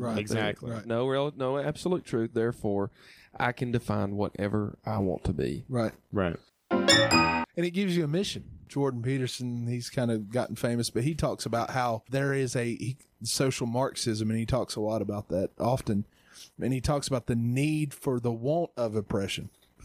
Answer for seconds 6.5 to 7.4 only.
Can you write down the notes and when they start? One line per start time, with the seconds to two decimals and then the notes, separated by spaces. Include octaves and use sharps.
6.71 G3 C4 F4
6.88 A#1 E3 C#5 A6 A#6
7.11 E2 E3 D#6 D#7